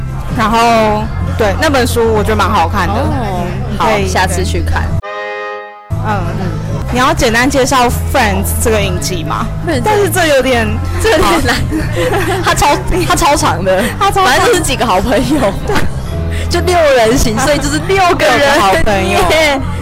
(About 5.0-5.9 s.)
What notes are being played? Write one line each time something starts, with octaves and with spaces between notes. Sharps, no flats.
G#4 C5 D#5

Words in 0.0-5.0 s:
然后对那本书我觉得蛮好看的，哦，好，下次去看，